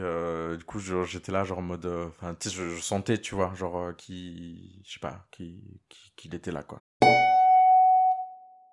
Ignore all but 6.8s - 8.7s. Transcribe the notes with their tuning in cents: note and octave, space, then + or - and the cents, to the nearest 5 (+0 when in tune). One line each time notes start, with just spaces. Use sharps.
F#5 +15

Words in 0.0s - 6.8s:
euh, Du coup, j'étais là genre en mode, euh, enfin, je, sentais, tu vois, genre euh, qui, je sais pas, qui, qui- qu'il était là quoi.